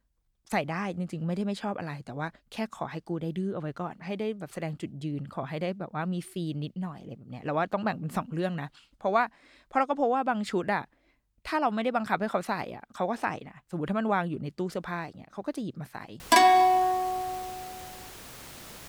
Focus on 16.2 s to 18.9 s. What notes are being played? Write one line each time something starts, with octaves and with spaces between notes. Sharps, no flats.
E4 F#4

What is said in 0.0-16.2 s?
ใส่ได้จริง ๆ ไม่ได้ไม่ชอบอะไร แต่ว่าแค่ขอให้กูได้ดื้อเอาไว้ก่อน ให้ได้แบบแสดงจุดยืน ขอให้ได้แบบว่ามีซีนนิดหน่อยอะไรแบบเนี้ยเราว่าต้องแบ่งเป็นสองเรื่องนะเพราะว่าเพราะเราก็พบว่าบางชุดอะถ้าเราไม่ได้บังคับให้เขาใส่อะเขาก็ใส่นะสมมติถ้ามันวางอยู่ในตู้เสื้อผ้าอย่างเงี้ยเขาก็จะหยิบมาใส่